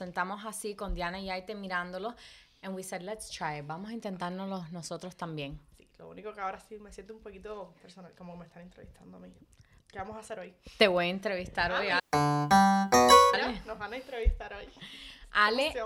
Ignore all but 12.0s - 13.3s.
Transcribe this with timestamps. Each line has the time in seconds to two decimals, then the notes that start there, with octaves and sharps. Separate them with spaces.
12.13 D3
12.51 G3
12.93 B2 D#5
13.09 B4 C#5 B5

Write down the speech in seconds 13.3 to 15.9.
Ale. Nos van a entrevistar hoy. Ale